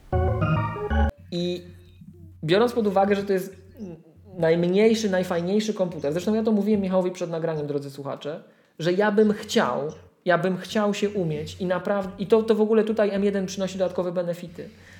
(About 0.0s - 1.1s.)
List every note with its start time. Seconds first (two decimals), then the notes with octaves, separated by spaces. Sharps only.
0.13 E2 A2 F#4 C#5 F#5
0.28 C5
0.41 A2 D#3 E3 D#5 D#6 F6
0.56 A#5 D6
0.76 G#4
0.90 D2 A3 C#5 G5 G#5 F#6